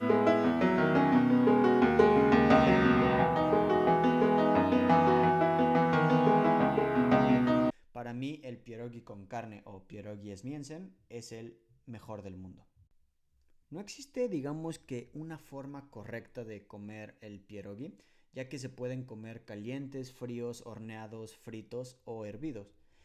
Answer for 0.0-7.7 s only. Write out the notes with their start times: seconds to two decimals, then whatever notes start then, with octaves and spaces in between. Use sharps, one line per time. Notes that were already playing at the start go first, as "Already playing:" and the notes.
Already playing: A2 B3 E4
0.09 G#3
0.27 E4
0.44 E2
0.61 F#3
0.78 D#3
0.95 C#4
1.12 B2
1.30 B3
1.47 G#3
1.64 F#4
1.82 D#2
1.99 G#3
2.16 C#3
2.32 D#2
2.50 C#2
2.67 F#3
2.85 B2
3.02 B3
3.19 E3
3.36 D#4
3.52 G#3
3.69 F#4
3.87 E3
4.04 B3
4.21 G#3
4.38 D#4
4.55 F#2
4.72 B3
4.89 E3
5.07 F#4
5.23 E3
5.41 E4
5.59 B3
5.75 E3
5.93 D#3
6.10 B3
6.26 G#3
6.44 E4
6.60 C#2
6.77 G#3
6.95 B2
7.12 C#2
7.29 B2
7.47 D#4